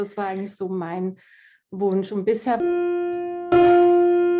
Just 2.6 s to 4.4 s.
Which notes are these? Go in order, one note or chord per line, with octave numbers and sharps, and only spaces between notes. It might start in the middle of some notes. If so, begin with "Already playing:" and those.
Already playing: F4
F4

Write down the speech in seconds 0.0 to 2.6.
Das war eigentlich so mein Wunsch. Und bisher